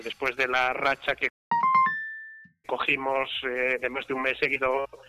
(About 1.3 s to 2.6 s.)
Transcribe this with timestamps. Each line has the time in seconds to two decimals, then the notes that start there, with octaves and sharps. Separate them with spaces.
1.51 A#5
1.63 C6
1.75 C6
1.86 A6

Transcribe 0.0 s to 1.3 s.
después de la racha que